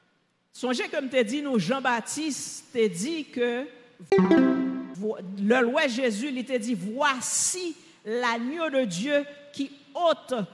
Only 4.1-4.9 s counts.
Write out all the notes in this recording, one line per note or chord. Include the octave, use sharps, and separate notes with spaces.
G4
F#3
G3
E4
C4